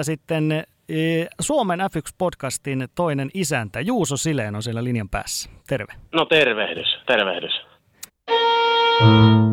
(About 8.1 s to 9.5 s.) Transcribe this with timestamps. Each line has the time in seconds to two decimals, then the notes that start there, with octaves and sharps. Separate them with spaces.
8.29 A#4
9.00 A2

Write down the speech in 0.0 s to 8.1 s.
sitten e, Suomen F1-podcastin toinen isäntä, Juuso Sileen on siellä linjan päässä. Terve. No tervehdys, tervehdys.